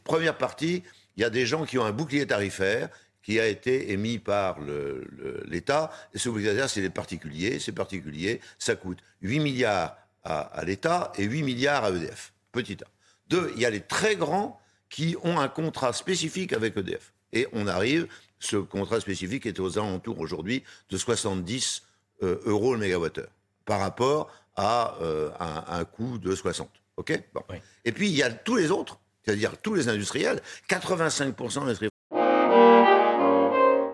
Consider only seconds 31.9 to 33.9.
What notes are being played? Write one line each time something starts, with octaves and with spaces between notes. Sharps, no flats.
A#2 F3 C4 D#4
A#2 G3 A#3
A#2 G#3 D#4 G4
G2 F3 A#3 C#4 F4
D#2 D#3 A#3 C#4 C5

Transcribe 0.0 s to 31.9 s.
Première partie, il y a des gens qui ont un bouclier tarifaire qui a été émis par l'État. Et ce bouclier c'est les particuliers. Ces particuliers, ça coûte 8 milliards à, l'État et 8 milliards à EDF. Petit A. Deux, il y a les très grands qui ont un contrat spécifique avec EDF. Et on arrive, ce contrat spécifique est aux alentours aujourd'hui de 70 euh, euros le mégawattheure par rapport à euh, un, coût de 60. OK? Et puis il y a tous les autres, c'est-à-dire tous les industriels, 85% de l'industrie